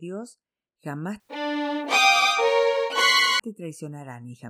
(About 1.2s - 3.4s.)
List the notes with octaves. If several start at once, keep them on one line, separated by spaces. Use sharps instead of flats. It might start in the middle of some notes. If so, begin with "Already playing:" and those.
D4
F5 G5 D6 D#6
A#4 C#5
C6 C#6 F#6 B6 C7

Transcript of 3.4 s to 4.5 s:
te traicionarán, hija